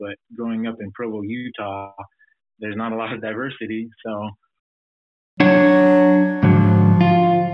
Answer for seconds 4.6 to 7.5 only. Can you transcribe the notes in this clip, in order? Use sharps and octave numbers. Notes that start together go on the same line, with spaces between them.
F#3 D4 C#5 F#5
G#2 D3 F3 F#3
F4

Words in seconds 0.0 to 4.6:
But growing up in Provo, Utah, there's not a lot of diversity. So,